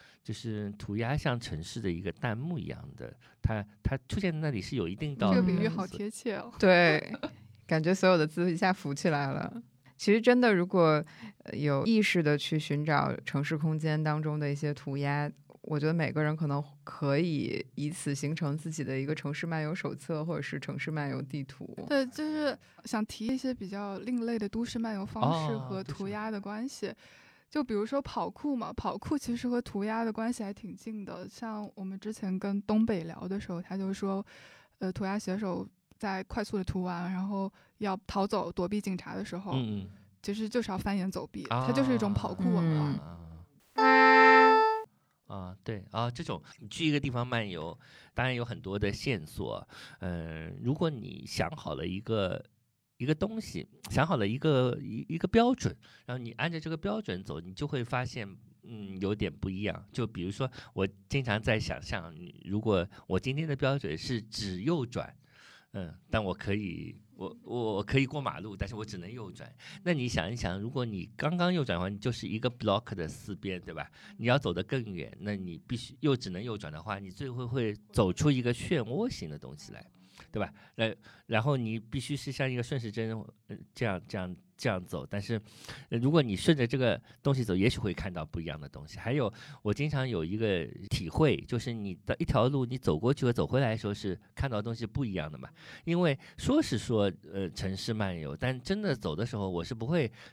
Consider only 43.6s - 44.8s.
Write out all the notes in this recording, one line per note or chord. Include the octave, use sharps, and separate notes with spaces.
C4 A4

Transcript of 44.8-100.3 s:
啊，对啊，这种你去一个地方漫游，当然有很多的线索。嗯、如果你想好了一个一个东西，想好了一个一一个标准，然后你按照这个标准走，你就会发现，嗯，有点不一样。就比如说，我经常在想象，如果我今天的标准是只右转。嗯，但我可以，我我我可以过马路，但是我只能右转。那你想一想，如果你刚刚右转的话，你就是一个 block 的四边，对吧？你要走得更远，那你必须又只能右转的话，你最后会走出一个漩涡型的东西来，对吧？那然后你必须是像一个顺时针，这样这样这样走。但是，如果你顺着这个东西走，也许会看到不一样的东西。还有，我经常有一个体会，就是你的一条路，你走过去和走回来的时候是看到东西不一样的嘛。因为说是说呃城市漫游，但真的走的时候，我是不会